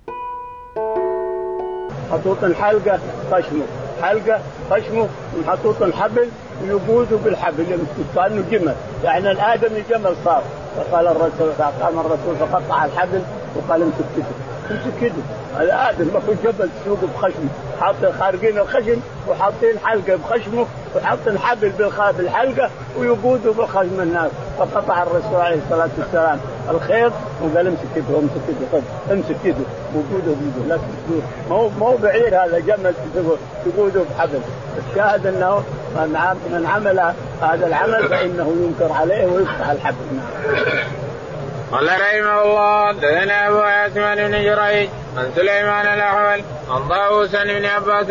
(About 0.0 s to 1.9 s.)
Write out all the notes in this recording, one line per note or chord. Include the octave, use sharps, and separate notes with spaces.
B4
A3
F#4
F#5